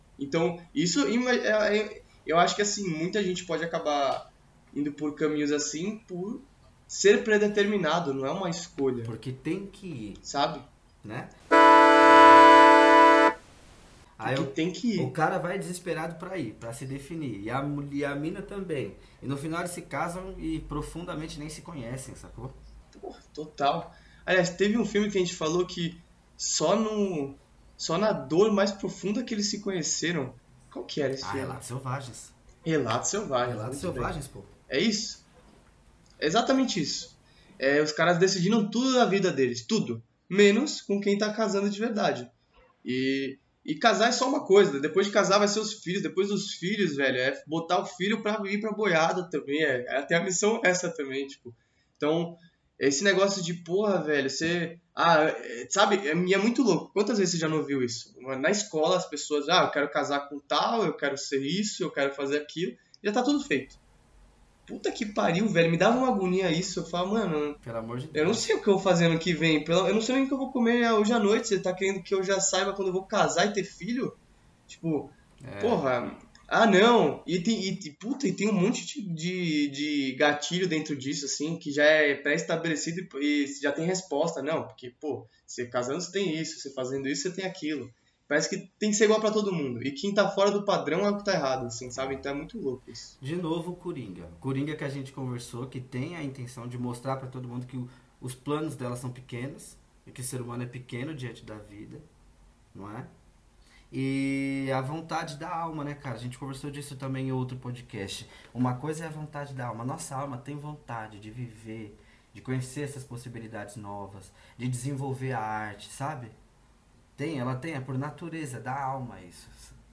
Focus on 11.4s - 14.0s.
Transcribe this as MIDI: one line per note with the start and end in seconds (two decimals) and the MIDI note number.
11.52 13.27 62
11.52 13.27 64
11.52 13.27 69
11.52 13.27 71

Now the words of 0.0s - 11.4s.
Então, isso é- é- eu acho que assim, muita gente pode acabar indo por caminhos assim por ser predeterminado, não é uma escolha, Porque tem que ir, sabe? né?